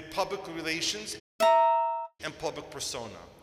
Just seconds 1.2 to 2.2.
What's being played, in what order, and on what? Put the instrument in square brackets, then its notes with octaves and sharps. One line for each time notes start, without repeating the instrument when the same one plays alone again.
[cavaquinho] E5 A#5